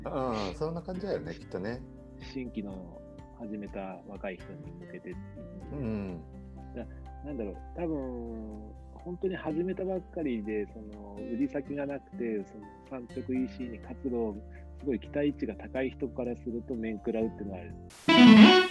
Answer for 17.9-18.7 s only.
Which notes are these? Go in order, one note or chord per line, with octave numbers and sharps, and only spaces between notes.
E4
B3
A3
G#3
F#4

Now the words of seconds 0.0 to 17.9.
うん、そんな感じだよね、きっとね。新規の始めた若い人に向けて。うん。なんだろう、多分 本当に始めたばっかりで、その売り先がなくて、その産直 EC に活路、すごい期待値が高い人からすると面食らうっていうのはある